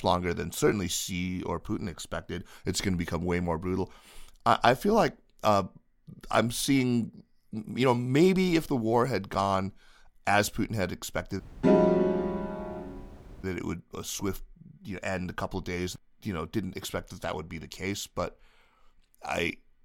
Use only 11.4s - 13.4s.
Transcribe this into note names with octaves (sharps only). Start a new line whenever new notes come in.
F3 G3 G#3 C#4 D#4 F#4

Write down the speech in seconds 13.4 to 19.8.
that it would a swift you know, end a couple of days. You know, didn't expect that that would be the case, but I